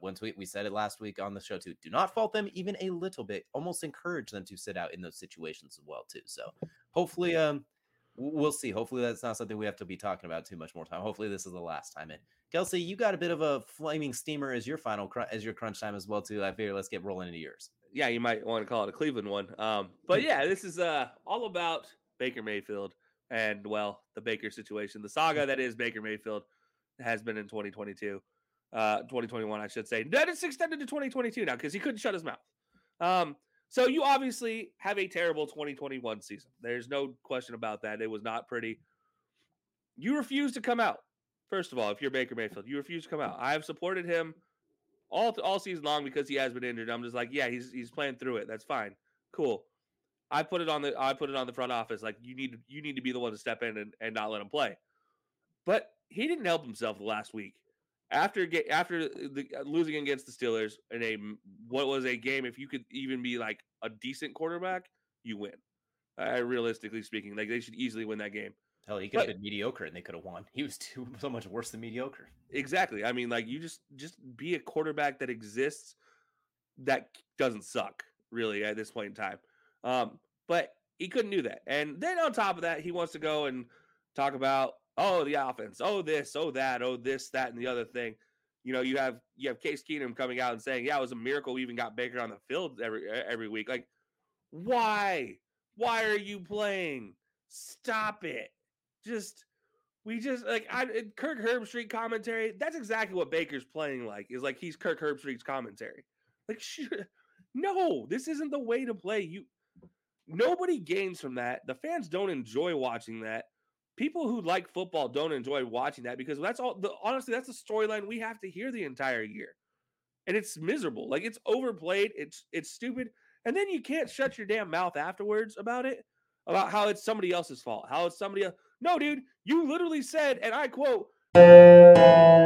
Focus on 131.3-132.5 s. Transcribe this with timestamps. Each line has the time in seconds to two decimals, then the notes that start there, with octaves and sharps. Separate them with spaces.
131.35 F3
131.95 E3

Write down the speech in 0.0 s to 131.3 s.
Once we we said it last week on the show too. Do not fault them even a little bit. Almost encourage them to sit out in those situations as well too. So hopefully, um, we'll see. Hopefully, that's not something we have to be talking about too much more time. Hopefully, this is the last time. And Kelsey, you got a bit of a flaming steamer as your final cr- as your crunch time as well too. I figure let's get rolling into yours. yeah, you might want to call it a Cleveland one. Um, but yeah, this is uh all about Baker Mayfield and well, the Baker situation, the saga that is Baker Mayfield has been in 2022, uh, 2021, I should say. That is extended to 2022 now because he couldn't shut his mouth. Um, so you obviously have a terrible 2021 season. There's no question about that. It was not pretty. You refuse to come out. First of all, if you're Baker Mayfield, you refuse to come out. I have supported him all all season long because he has been injured. I'm just like, yeah, he's he's playing through it. That's fine, cool. I put it on the I put it on the front office. Like you need you need to be the one to step in and, and not let him play. But he didn't help himself the last week after get after the uh, losing against the Steelers in a what was a game. If you could even be like a decent quarterback, you win. Uh, realistically speaking, like they should easily win that game. Hell, he could have been mediocre and they could have won. He was too so much worse than mediocre. Exactly. I mean, like you just just be a quarterback that exists that doesn't suck really at this point in time. Um, but he couldn't do that. And then on top of that, he wants to go and talk about oh the offense, oh this, oh that, oh this, that, and the other thing. You know, you have you have Case Keenum coming out and saying, "Yeah, it was a miracle we even got Baker on the field every every week." Like, why? Why are you playing? Stop it! Just we just like I Kirk Herbstreit commentary. That's exactly what Baker's playing like. Is like he's Kirk Herbstreit's commentary. Like, no, this isn't the way to play. You nobody gains from that. The fans don't enjoy watching that. People who like football don't enjoy watching that because that's all the honestly, that's the storyline we have to hear the entire year. And it's miserable. Like it's overplayed, it's it's stupid. And then you can't shut your damn mouth afterwards about it, about how it's somebody else's fault, how it's somebody else. No, dude, you literally said, and I quote,